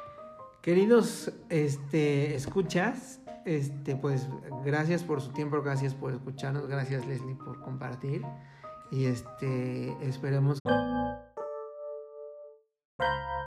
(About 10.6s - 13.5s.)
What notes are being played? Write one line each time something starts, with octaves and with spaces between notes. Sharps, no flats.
A1 B3 C5 D5 G#5 G6
A4 D5
C#2 C5 F5 A#5 B5 G6